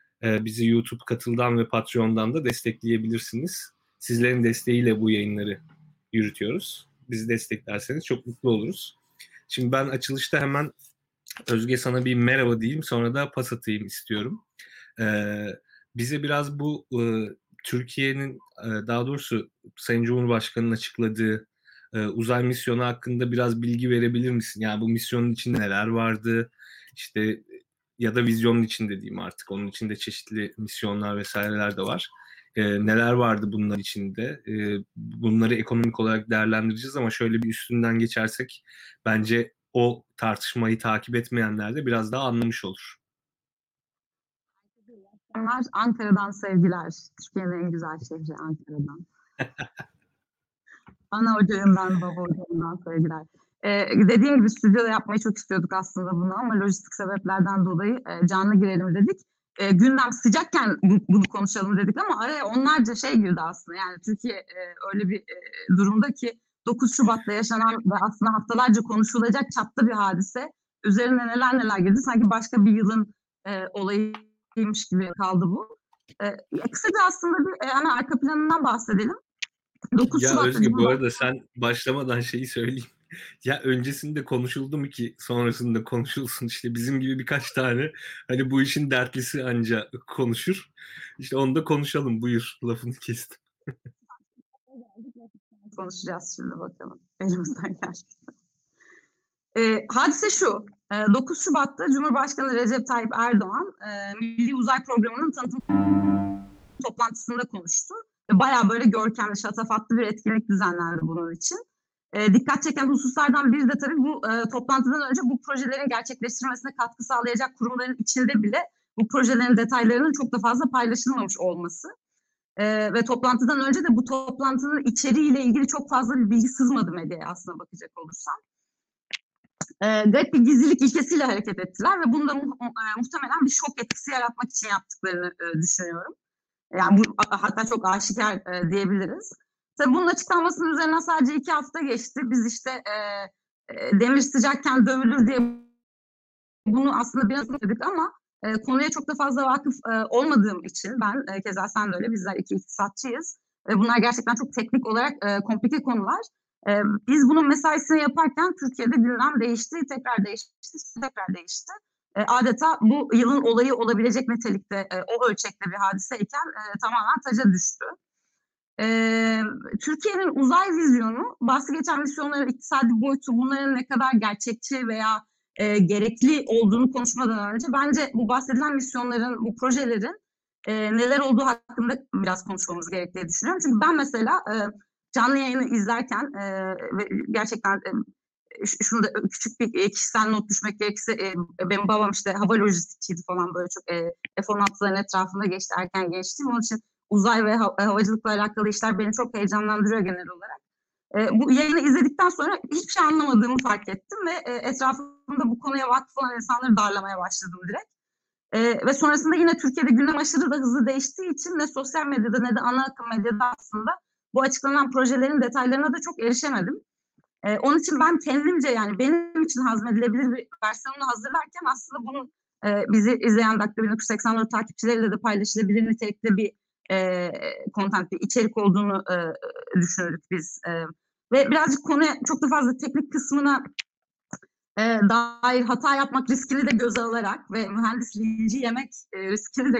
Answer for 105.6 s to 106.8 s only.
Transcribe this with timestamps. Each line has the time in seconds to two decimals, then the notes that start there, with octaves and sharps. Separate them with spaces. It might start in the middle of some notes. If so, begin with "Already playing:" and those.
105.69 G2
105.86 G2
106.03 G2